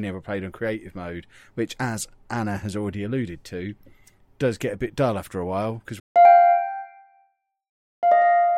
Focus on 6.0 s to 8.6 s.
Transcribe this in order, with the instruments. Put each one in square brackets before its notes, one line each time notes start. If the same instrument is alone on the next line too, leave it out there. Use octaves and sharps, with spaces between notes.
[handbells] F5
G5
F5
D#5
F5